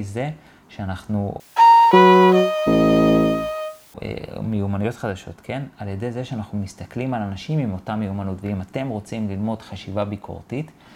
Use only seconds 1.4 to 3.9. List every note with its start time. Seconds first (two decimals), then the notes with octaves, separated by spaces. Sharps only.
1.57 A#5
1.93 F#3 B4
2.35 D#5
2.67 A1